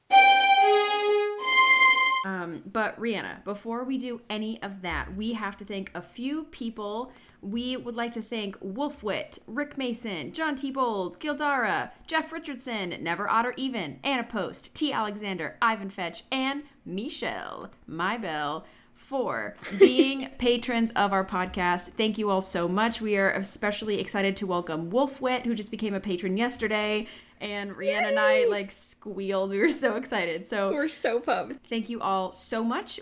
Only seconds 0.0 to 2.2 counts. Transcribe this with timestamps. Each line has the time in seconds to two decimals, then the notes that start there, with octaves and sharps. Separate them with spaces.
0.13 G5
0.62 G#4
1.44 C6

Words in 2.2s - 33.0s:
Um, but Rhianna, before we do any of that, we have to thank a few people. We would like to thank Wolfwit, Rick Mason, John T. Bold, Gildara, Jeff Richardson, Never Otter Even, Anna Post, T. Alexander, Ivan Fetch, and Michelle, my bell for being patrons of our podcast. Thank you all so much. We are especially excited to welcome Wolfwit, who just became a patron yesterday. And Rhianna and I like squealed. We were so excited. So We're so pumped. thank you all so much.